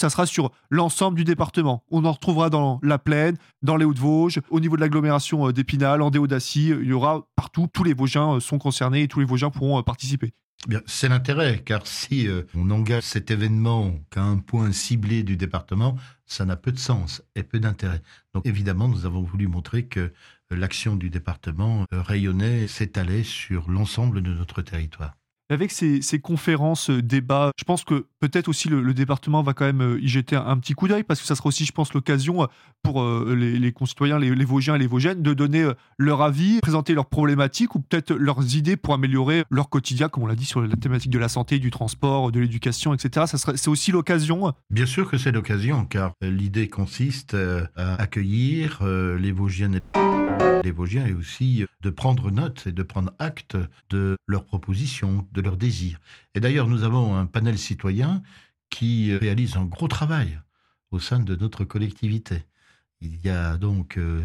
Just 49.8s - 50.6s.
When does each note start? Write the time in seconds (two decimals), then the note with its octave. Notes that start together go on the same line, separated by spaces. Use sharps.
49.94 G3 G4 D#5 A#5 D7
50.12 D4
50.27 G2
50.40 F3 F4 F#4 C#5 D#5